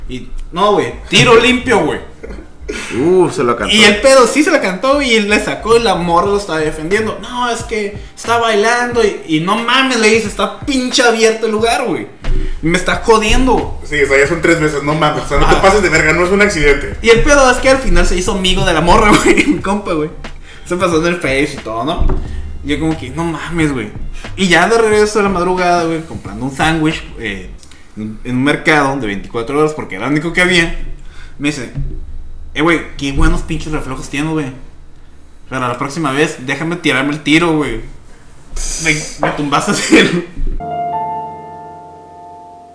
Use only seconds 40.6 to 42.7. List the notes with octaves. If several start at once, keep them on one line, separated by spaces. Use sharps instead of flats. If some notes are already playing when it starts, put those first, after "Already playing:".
Already playing: F2 D#3 A3 F5
F5
A5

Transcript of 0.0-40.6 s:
No, güey, tiro limpio, güey. Uh, se lo cantó. Y el pedo sí se la cantó y le sacó y la morra lo estaba defendiendo. No, es que está bailando y, y no mames, le dice, está pinche abierto el lugar, güey. Me está jodiendo. Sí, o sea, ya son tres meses, no mames. O sea, no te pases de verga, no es un accidente. Y el pedo es que al final se hizo amigo de la morra, güey, mi compa, güey. Se pasó en el face y todo, ¿no? Y yo como que, no mames, güey. Y ya de regreso a la madrugada, güey, comprando un sándwich eh, en un mercado de 24 horas porque era lo único que había. Me dice, eh, güey, qué buenos pinches reflejos tienes, güey. Pero la próxima vez, déjame tirarme el tiro, güey. Me, me tumbaste en,